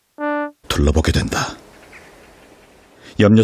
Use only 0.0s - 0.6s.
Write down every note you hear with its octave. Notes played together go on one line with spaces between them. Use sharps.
D4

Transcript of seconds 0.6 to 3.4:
둘러보게 된다. 염려